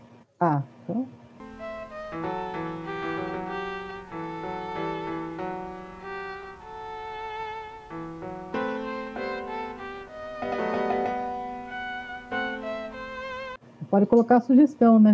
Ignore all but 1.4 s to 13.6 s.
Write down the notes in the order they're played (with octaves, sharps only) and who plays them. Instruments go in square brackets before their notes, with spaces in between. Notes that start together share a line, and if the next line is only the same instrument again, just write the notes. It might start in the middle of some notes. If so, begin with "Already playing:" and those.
Already playing: [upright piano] A3 C4
[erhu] E5
D#5
[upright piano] E3
[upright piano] F#3 [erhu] A4
[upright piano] E3
[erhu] G4
[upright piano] E3
F#3
F#3
[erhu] G4
[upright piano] E3 [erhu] A4
[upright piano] F#3
E3 G3
E3
F#3
[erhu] G4
A4
[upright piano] E3
F#3
[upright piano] A3 C4 [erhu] B4
[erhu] C5
[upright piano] G3 B3 [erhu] C5
[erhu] A4
G4
D#5
[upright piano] G3 B3
B3
F#3 A3
G3 B3
G3 B3
G3 B3
[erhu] F#5
[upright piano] A3 C4 [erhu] F#5
[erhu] E5
C5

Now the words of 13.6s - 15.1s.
pode colocar a sugestão, né?